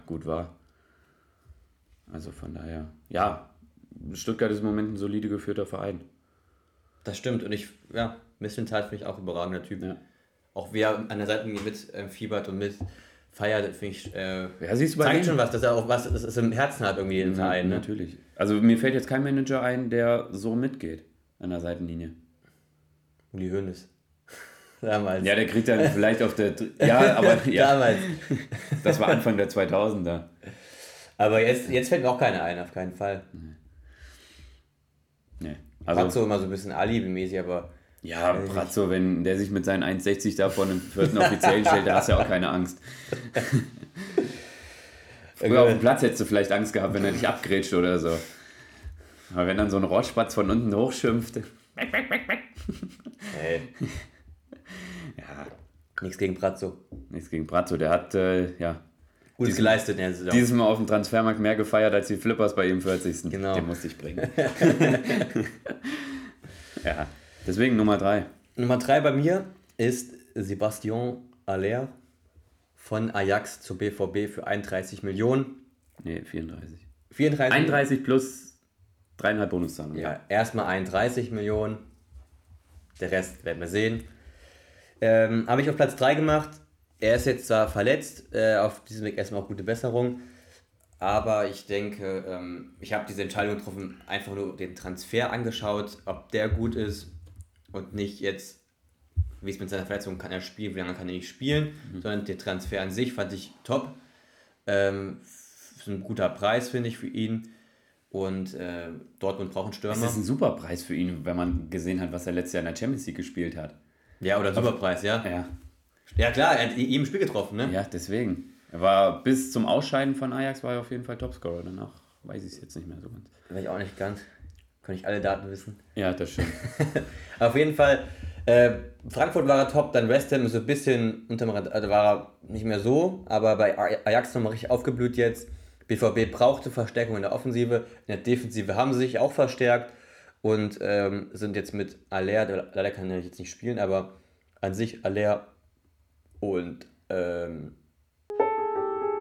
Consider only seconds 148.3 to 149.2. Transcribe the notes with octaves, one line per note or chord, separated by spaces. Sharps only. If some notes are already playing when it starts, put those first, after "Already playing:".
Already playing: G#4
A4
G#4
G4
G#4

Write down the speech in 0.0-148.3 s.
gut war. Also von daher, ja, Stuttgart ist im Moment ein solide geführter Verein. Das stimmt und ich, ja, Missentat finde ich auch ein überragender Typ. Ja. Auch wie er an der Seite mit äh, fiebert und mit feiert, finde ich, äh, ja, siehst du zeigt schon was, dass er auch was das im Herzen hat irgendwie im Verein. Ne? Natürlich. Also mir fällt jetzt kein Manager ein, der so mitgeht an der Seitenlinie. Uli Hoeneß. Damals. Ja, der kriegt dann vielleicht auf der. Ja, aber. Ja, Damals. Das war Anfang der 2000er. Aber jetzt, jetzt fällt mir auch keiner ein, auf keinen Fall. Nee. nee. Also, so immer so ein bisschen Alibi-mäßig, aber Ja, Brazzo, wenn der sich mit seinen 1,60 da vor einem vierten Offiziellen stellt, da hast du ja auch keine Angst. Früher auf dem Platz hättest du vielleicht Angst gehabt, wenn er dich abgrätscht oder so. Aber wenn dann so ein Rotspatz von unten hochschimpft. Hey. Ja, Nichts gegen Brazzo. nichts gegen Brazzo. Der hat, äh, ja, Gut Diesen- geleistet in der Saison. dieses Mal auf dem Transfermarkt mehr gefeiert als die Flippers bei ihrem 40. Genau. Den musste ich bringen. ja, deswegen Nummer 3. Nummer 3 bei mir ist Sebastian Aller von Ajax zu BVB für 31 Millionen. Nee, 34. 34 31 plus dreieinhalb Bonuszahlungen. Ja, erstmal 31 Millionen. Der Rest werden wir sehen. Ähm, Habe ich auf Platz 3 gemacht. Er ist jetzt zwar verletzt, äh, auf diesem Weg erstmal auch gute Besserung. Aber ich denke, ähm, ich habe diese Entscheidung getroffen, einfach nur den Transfer angeschaut, ob der gut ist und nicht jetzt, wie es mit seiner Verletzung kann er spielen, wie lange kann er nicht spielen, sondern den Transfer an sich fand ich top. Ähm, ist ein guter Preis, finde ich, für ihn. Und äh, Dortmund braucht einen Das Stürmer. ist ein super Preis für ihn, wenn man gesehen hat, was er letztes Jahr in der Champions League gespielt hat. Ja, oder Superpreis, ja. Ja, Ja, klar, er hat ihm Spiel getroffen, ne? ja, deswegen. Er war bis zum Ausscheiden von Ajax war er auf jeden Fall Topscorer. Danach weiß ich es jetzt nicht mehr so ganz. Weiß ich auch nicht ganz. Kann ich alle Daten wissen. Ja, das stimmt. Auf jeden Fall, äh, Frankfurt war er top, dann West Ham ist so ein bisschen unter dem Rad- also war er nicht mehr so, aber bei Aj- Ajax nochmal richtig aufgeblüht jetzt. BVB brauchte Verstärkung in der Offensive, in der Defensive haben sie sich auch verstärkt und ähm, sind jetzt mit Aller, der leider kann er jetzt nicht spielen, aber an sich Aller und ähm,